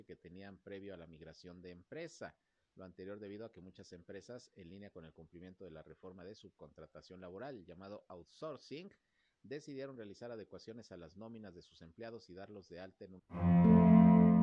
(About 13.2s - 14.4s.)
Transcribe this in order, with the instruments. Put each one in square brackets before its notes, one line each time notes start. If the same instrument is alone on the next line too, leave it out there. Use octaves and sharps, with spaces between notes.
[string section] F2
[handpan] A3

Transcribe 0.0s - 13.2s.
que tenían previo a la migración de empresa. Lo anterior debido a que muchas empresas, en línea con el cumplimiento de la reforma de subcontratación laboral llamado outsourcing, decidieron realizar adecuaciones a las nóminas de sus empleados y darlos de alta en un